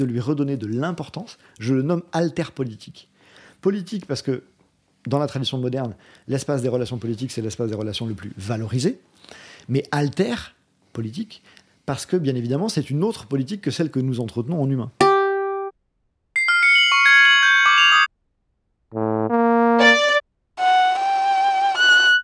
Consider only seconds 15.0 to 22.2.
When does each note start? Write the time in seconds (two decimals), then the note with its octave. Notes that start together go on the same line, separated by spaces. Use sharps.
15.01 G4
16.36 C7
16.48 F6
16.63 C#7
16.75 F#7
16.92 C#6
17.06 G#6
17.25 F#7
17.43 G6
17.66 D6
17.78 F7
17.92 D#6
18.94 A2
19.30 A#3
19.80 D5
20.60 F#5
21.00 G5
21.78 F#6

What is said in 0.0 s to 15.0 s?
de lui redonner de l'importance, je le nomme alter politique. Politique parce que dans la tradition moderne, l'espace des relations politiques, c'est l'espace des relations le plus valorisé, mais alter politique parce que, bien évidemment, c'est une autre politique que celle que nous entretenons en humain,